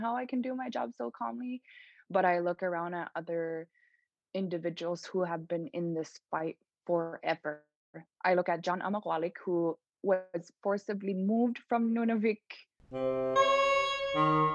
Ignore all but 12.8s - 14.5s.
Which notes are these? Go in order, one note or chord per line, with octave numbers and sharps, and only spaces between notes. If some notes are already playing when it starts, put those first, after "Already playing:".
C3
C#5
D#3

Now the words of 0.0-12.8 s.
how i can do my job so calmly but i look around at other individuals who have been in this fight forever. I look at John Amagoalik, who was forcibly moved from Nunavik